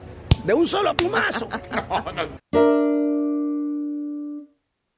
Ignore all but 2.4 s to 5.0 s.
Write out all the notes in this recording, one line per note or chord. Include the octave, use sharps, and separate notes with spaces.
D4 A#4 E5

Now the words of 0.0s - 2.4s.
¡De un solo plumazo! no, no,